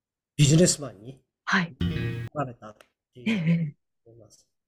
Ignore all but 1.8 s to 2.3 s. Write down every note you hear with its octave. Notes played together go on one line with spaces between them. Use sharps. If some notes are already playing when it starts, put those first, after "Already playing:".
F2
A#2
D#3
A#2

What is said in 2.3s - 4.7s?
なれたってえいうふうにえ思います。